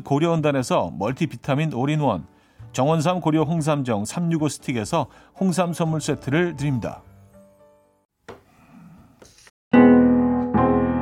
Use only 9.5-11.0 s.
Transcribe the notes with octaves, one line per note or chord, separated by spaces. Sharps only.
E2 B2 G#3 B3 C4
E2 B2 G#3 C4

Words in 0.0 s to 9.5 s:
고려은단에서 멀티비타민 올인원, 정원삼 고려 홍삼정 365 스틱에서 홍삼 선물 세트를 드립니다.